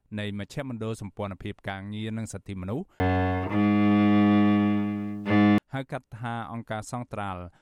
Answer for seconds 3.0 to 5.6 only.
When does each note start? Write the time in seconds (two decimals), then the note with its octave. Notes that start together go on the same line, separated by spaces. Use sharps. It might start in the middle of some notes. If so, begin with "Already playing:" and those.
Already playing: F#2
3.50 G#2
5.26 G#2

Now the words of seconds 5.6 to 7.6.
ហៅកាត់ថាអង្គការសង្ត្រាល់